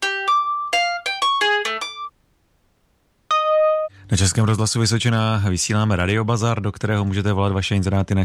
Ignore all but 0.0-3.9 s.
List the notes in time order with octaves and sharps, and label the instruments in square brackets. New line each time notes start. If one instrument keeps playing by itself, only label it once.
[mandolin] G4
D6
F5
G5
C#6
G#4
A3
D6
[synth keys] D#5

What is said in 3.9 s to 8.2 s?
Na Českém rozhlasu Vysočina vysíláme Radio Bazar, do kterého můžete volat vaše inzeráty na